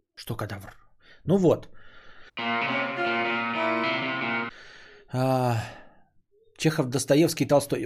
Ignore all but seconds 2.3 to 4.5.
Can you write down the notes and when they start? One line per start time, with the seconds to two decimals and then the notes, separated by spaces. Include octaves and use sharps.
2.39 A#2 A#3
2.61 C#3
2.68 C3 C#4
2.97 F4
3.06 A#2
3.25 A#2 F4
3.54 A#2 E4
3.83 C3
4.02 C3
4.22 A#2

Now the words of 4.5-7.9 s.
А, Чехов, Достоевский, Толстой.